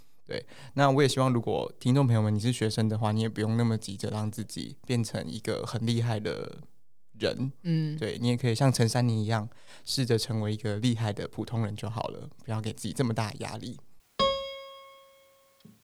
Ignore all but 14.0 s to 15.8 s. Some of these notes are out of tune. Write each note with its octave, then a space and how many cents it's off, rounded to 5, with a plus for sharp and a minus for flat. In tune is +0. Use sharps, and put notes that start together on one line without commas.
C#5 -30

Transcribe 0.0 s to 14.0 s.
对，那我也希望，如果听众朋友们你是学生的话，你也不用那么急着让自己变成一个很厉害的人。嗯，对，你也可以像陈珊妮一样，试着成为一个厉害的普通人就好了，不要给自己这么大的压力。